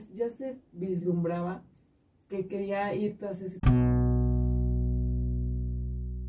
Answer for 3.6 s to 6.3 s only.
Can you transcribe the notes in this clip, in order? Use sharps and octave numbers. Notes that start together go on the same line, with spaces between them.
B1 B2